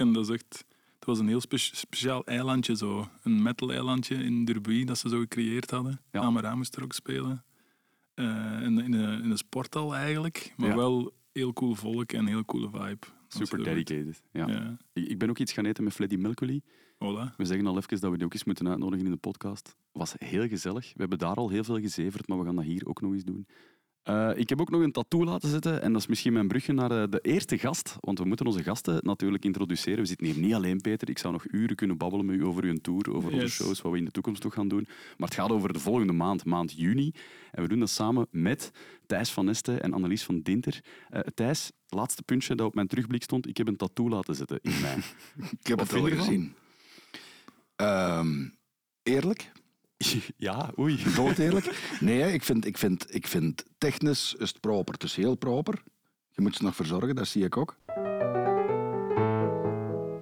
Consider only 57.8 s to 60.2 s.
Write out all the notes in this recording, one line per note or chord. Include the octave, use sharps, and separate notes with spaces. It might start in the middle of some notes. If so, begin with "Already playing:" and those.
E5
G3
D#5
B2 D5
F#4
G3 G4
G#4
B2 A4
G3
G#4
A2 A4
E3 G#3
A2 G#4
E3 G#3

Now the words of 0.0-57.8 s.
En dat is echt... Het was een heel spe- speciaal eilandje zo. Een metal-eilandje in Derby dat ze zo gecreëerd hadden. Ja. Amara moest er ook spelen. Eh, in, in, een, in een sporthal eigenlijk. Maar Ja. wel heel cool volk en heel coole vibe. Super dedicated. Ja. Ja. Ik, ben ook iets gaan eten met Freddy Melculi. We zeggen al even dat we die ook eens moeten uitnodigen in de podcast. Was heel gezellig. We hebben daar al heel veel gezeverd, maar we gaan dat hier ook nog eens doen. Eh, ik heb ook nog een tattoo laten zetten en dat is misschien mijn brugje naar eh, de eerste gast. Want we moeten onze gasten natuurlijk introduceren. We zitten hier niet alleen, Peter. Ik zou nog uren kunnen babbelen met u over uw tour, over onze shows, wat we in de toekomst nog gaan doen. Maar het gaat over de volgende maand, maand juni. En we doen dat samen met Thijs van Nesten en Annelies van Dinter. Eh, Thijs, laatste puntje dat op mijn terugblik stond. Ik heb een tattoo laten zetten in mij. Ik heb Wat het al gezien. Ehm, eerlijk? ja, oei. Dood eerlijk? Nee, ik vind, ik, vind, ik vind technisch is het proper. Het is heel proper. Je moet ze nog verzorgen, dat zie ik ook.